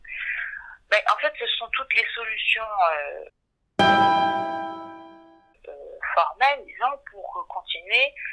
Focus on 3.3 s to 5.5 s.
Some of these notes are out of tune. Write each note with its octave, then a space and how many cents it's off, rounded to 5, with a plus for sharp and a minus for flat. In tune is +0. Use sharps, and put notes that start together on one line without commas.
E4 +0 G5 +20